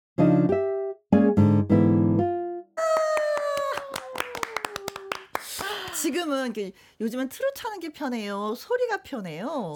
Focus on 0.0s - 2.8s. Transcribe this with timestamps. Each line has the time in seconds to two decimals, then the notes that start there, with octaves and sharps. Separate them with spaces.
0.18 C#3 F3 D4 D#4 D#5
0.49 G4 E5
1.12 G#3 A#3 C#4 G#4 D5 G#5
1.37 G#2 D3
1.69 G#2 D3 E3 B3 E4
2.19 F4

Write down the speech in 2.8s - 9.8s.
지금은 이렇게 요즘은 트로트 하는 게 편해요. 소리가 편해요.